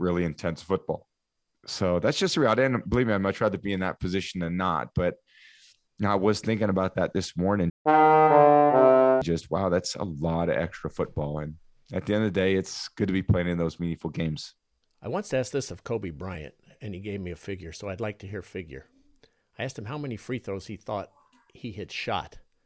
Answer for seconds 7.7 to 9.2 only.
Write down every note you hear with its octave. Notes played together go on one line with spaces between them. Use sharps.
D#3
D3
C3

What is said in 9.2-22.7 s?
just wow, that's a lot of extra football. And at the end of the day, it's good to be playing in those meaningful games. I once asked this of Kobe Bryant, and he gave me a figure. So I'd like to hear figure. I asked him how many free throws he thought he had shot